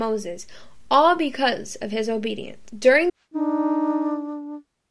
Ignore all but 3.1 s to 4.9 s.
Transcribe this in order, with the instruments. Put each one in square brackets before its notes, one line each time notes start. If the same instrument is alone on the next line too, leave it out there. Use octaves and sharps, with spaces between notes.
[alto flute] D4 [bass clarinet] D#4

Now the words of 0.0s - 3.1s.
Moses, all because of his obedience. During